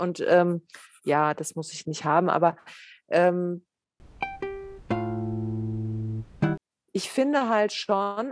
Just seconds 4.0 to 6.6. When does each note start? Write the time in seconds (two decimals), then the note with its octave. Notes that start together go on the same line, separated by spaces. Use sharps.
4.22 G5
4.42 G4
4.90 A2 F4 F5
6.42 D#3 G3 E4 F#5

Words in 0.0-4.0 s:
und ähm, ja, das muss ich nicht haben. Aber ähm,